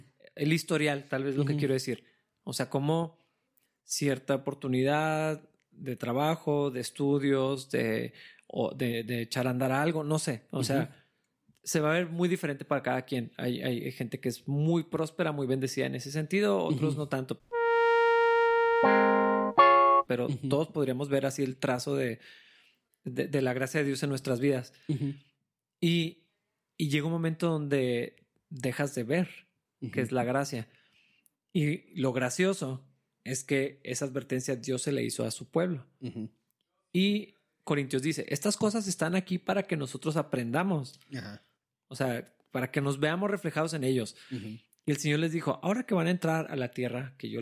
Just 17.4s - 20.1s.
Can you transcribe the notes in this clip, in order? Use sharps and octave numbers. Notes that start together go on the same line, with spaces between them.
A#4
G#3 C4
F4 G#4 C#5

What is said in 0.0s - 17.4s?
El historial, tal vez lo que quiero decir. O sea, como cierta oportunidad de trabajo, de estudios, de, o de, de echar a andar algo, no sé. O sea, se va a ver muy diferente para cada quien. Hay, hay gente que es muy próspera, muy bendecida en ese sentido, otros no tanto,